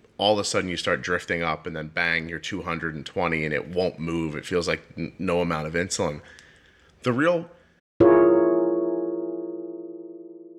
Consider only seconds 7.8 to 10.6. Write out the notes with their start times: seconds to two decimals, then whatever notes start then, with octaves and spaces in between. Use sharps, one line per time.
8.00 E4 F4 G#4 A#4 C#5